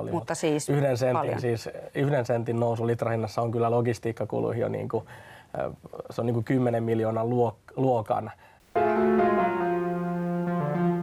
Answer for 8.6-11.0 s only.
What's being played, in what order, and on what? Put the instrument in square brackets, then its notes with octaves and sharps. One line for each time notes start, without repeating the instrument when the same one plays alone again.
[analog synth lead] A3 [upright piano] F4 G#4
[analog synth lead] A3 [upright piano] F#4
[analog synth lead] G#3 [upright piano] F4
[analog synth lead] F#3 [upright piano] F4
[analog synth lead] F3
F3
D3
F3